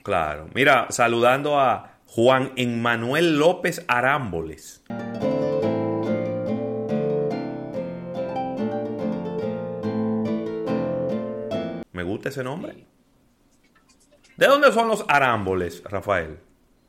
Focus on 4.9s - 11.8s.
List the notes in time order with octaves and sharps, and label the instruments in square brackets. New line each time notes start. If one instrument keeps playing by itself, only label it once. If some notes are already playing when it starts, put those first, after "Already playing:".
Already playing: [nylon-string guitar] A#2 G3 A#3
D5
E5
E2 D3 A3 C4 E4 F5
E5
D5
C5
A2 E3 G3 C4 E4 A#4
A2 F3 A#3 D4 F4
D5
A#2 A3 C4
D3 F3 A3 E4
A#4
C3 E3 A#3 D4 F5
F2 C3 F3 A#3
F2 C3 G3 C4 E4 F5
A5
G5
A#2 A3 D4 F4 A5
G5
A#4
F2 D3 F3 A3 D4 C5
A#4
A4
A#2 F3 A3 A#4
A2 E3 A3 C4 C5
E3 A3 E4 D5
A#4
F2 C3 E3 A3 D4 C5
A#2 A3 C4 F4
F2 E3 A#3 D4 F4 E5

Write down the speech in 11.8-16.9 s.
Me gusta ese nombre. ¿De dónde son los arámboles, Rafael?